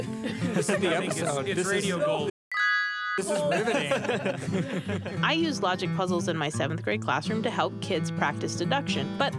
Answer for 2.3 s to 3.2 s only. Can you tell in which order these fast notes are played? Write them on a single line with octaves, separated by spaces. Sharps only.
B6 D#6 G#6 F#6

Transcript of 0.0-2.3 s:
this is the I think it's- episode. it's this radio is, gold.